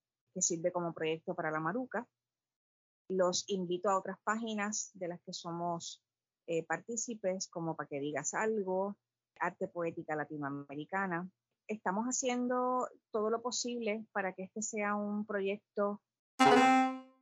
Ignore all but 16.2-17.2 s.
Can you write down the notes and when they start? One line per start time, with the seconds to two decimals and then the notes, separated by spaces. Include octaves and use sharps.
16.40 C4
16.46 C#3
16.51 B3
16.56 C4